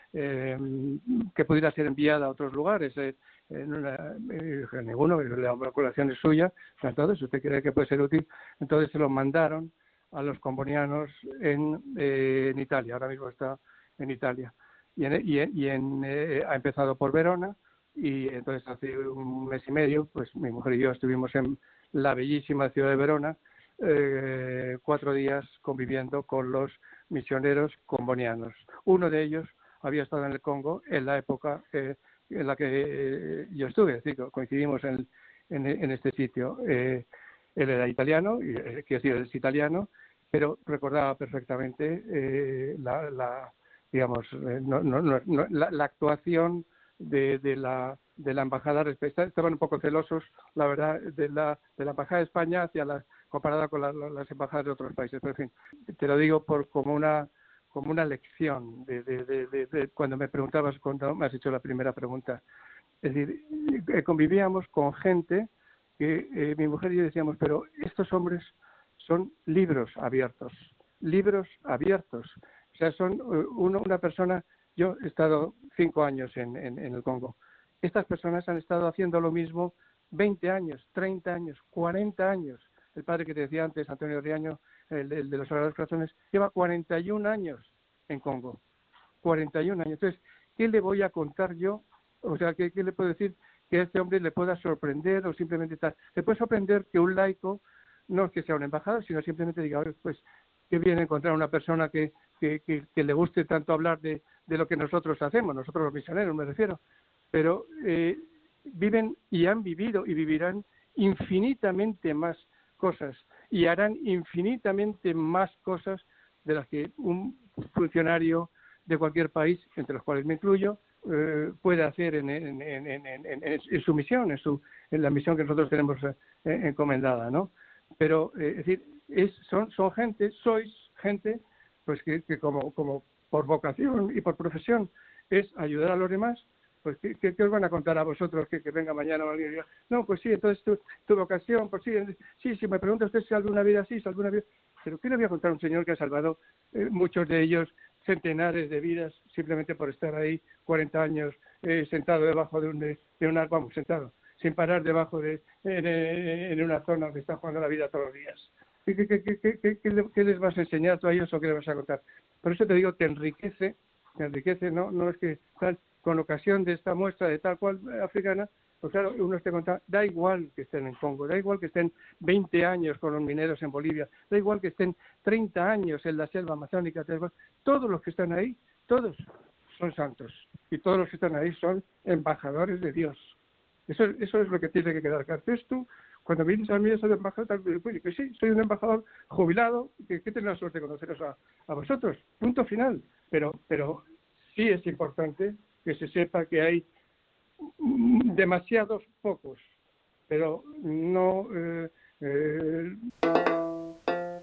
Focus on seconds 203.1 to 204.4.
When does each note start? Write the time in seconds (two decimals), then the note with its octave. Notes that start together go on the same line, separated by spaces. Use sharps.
203.23 E3
203.35 F3
203.46 E3
204.08 F3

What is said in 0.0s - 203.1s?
eh, que pudiera ser enviada a otros lugares eh, en una, ninguno la colación es suya entonces usted cree que puede ser útil entonces se lo mandaron a los combonianos en, en Italia ahora mismo está en Italia. Y, en, eh, ha empezado por Verona y entonces hace un mes y medio pues mi mujer y yo estuvimos en la bellísima ciudad de Verona eh, cuatro días conviviendo con los misioneros combonianos. Uno de ellos había estado en el Congo en la época eh, en la que yo estuve, es decir, coincidimos en, en, este sitio. él era italiano, y, quiero decir, es italiano, pero recordaba perfectamente la, digamos, eh, no, no, no, la, actuación de, de, la, de la embajada estaban un poco celosos, la verdad, de la, de la embajada de España hacia la comparada con las embajadas de otros países. Pero en fin, te lo digo por como una como una lección de, de, de, cuando me preguntabas cuando me has hecho la primera pregunta. Es decir, eh, convivíamos con gente que eh, mi mujer y yo decíamos, pero estos hombres son libros abiertos, libros abiertos. O sea, son eh, una persona, yo he estado cinco años en, el Congo, estas personas han estado haciendo lo mismo 20 años, 30 años, 40 años. El padre que te decía antes, Antonio Riaño, el, de los Sagrados Corazones, lleva 41 años en Congo. 41 años. Entonces, ¿qué le voy a contar yo? O sea, ¿qué, le puedo decir que a este hombre le pueda sorprender o simplemente tal? Le puede sorprender que un laico no es que sea un embajador, sino simplemente diga, pues, qué viene encontrar una persona que, que, le guste tanto hablar de, lo que nosotros hacemos, nosotros los misioneros me refiero, pero eh, viven y han vivido y vivirán infinitamente más cosas y harán infinitamente más cosas de las que un funcionario de cualquier país, entre los cuales me incluyo, eh, puede hacer en, su misión, en, su, en la misión que nosotros tenemos eh, encomendada, ¿no? pero eh, es decir, es, son, son gente, sois gente, pues que, que como, como por vocación y por profesión es ayudar a los demás, pues ¿qué, qué, os van a contar a vosotros que, que venga mañana o alguien y no, pues sí, entonces tu, tu vocación, pues sí, sí, si me pregunta usted si alguna vida sí, si alguna vida, pero ¿qué le voy a contar a un señor que ha salvado eh, muchos de ellos centenares de vidas simplemente por estar ahí 40 años eh, sentado debajo de un, de, un vamos, sentado, sin parar debajo de en, una zona donde está jugando la vida todos los días. ¿Qué, qué, les vas a enseñar tú a ellos o qué les vas a contar? Por eso te digo, te enriquece, te enriquece, no, no es que con ocasión de esta muestra de tal cual africana, pues claro, uno te cuenta, da igual que estén en Congo, da igual que estén 20 años con los mineros en Bolivia, da igual que estén 30 años en la selva amazónica, todos los que están ahí, todos son santos y todos los que están ahí son embajadores de Dios. Eso, eso es lo que tiene que quedar claro. Entonces tú, cuando vienes a mí, soy embajador, pues, que sí, soy un embajador jubilado, que, que tengo la suerte de conoceros a, a vosotros. Punto final. Pero, pero sí es importante que se sepa que hay demasiados pocos, pero no, eh, eh,